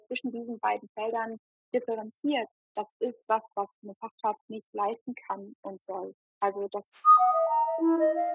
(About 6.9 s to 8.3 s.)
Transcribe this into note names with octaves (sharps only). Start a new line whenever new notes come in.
D#6
F#5
E5
A#5
E5
E4
D#5
F5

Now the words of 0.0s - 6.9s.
zwischen diesen beiden Feldern differenziert, das ist was, was eine Fachkraft nicht leisten kann und soll. Also das